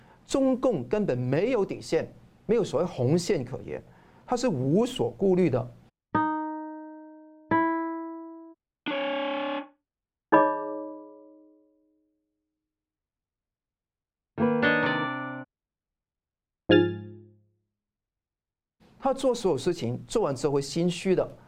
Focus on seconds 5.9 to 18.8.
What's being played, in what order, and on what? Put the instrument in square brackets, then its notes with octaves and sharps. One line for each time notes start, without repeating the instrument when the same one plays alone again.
[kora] D#4
E4
[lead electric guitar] D4 C#5
[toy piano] D#4 G#4 C#5 D#5 B5 D6
[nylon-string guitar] D#3 A#3 B4
[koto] D4 C#5 D#5
C3 D5
[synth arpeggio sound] G#2 F3 G#5 F6 A6